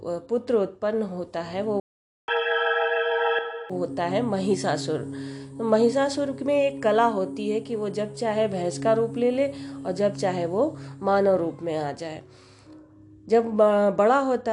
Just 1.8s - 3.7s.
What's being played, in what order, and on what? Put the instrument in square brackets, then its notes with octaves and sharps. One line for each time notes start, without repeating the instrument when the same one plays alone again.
[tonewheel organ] A#4 E5 G5 G#5